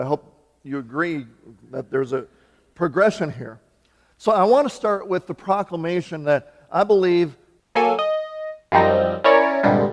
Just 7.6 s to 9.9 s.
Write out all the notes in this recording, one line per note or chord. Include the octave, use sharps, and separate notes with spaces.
F#3 A#3 A4 G#5
D#5
F#2 F3 G3 C4 D#4 A#6
C#4 E4 A#4 C#5 D5
C2 G2 A#2 D3 G3 G#3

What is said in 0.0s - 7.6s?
I hope you agree that there's a progression here. So I want to start with the proclamation that I believe